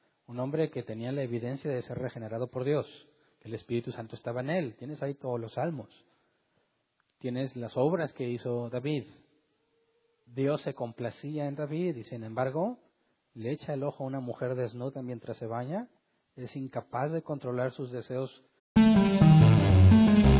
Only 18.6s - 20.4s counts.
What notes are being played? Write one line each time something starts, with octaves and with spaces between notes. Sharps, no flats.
A3
G3
D#3
A2
G2
F#2
A3
G#3
C2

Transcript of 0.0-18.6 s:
Un hombre que tenía la evidencia de ser regenerado por Dios, que el Espíritu Santo estaba en él. Tienes ahí todos los salmos. Tienes las obras que hizo David. Dios se complacía en David y sin embargo le echa el ojo a una mujer desnuda mientras se baña es incapaz de controlar sus deseos